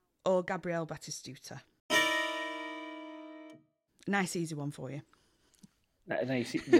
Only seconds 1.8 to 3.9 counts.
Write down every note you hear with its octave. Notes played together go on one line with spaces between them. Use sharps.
D#4 E4 A#4 D5 A#5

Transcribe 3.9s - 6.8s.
Nice easy one for you. Nice, nice.